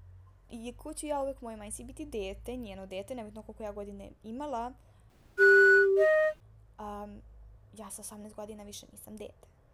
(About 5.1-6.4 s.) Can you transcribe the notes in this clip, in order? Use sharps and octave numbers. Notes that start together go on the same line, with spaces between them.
G4 F#6
D#5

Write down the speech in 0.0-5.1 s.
iako ću ja uvek mojoj majci biti dete, njeno dete, nebitno koliko ja godine imala,